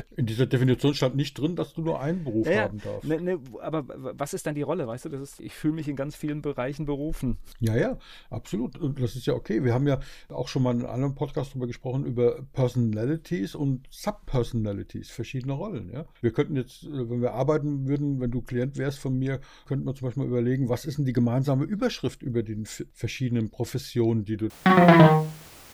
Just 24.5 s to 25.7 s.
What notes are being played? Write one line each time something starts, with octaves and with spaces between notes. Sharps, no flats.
F#3
F3
E3
D#3